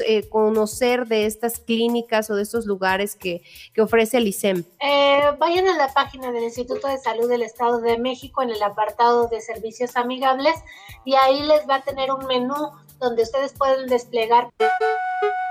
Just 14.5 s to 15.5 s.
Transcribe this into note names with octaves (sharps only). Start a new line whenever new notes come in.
A4 F#5
A4 F#5
G#4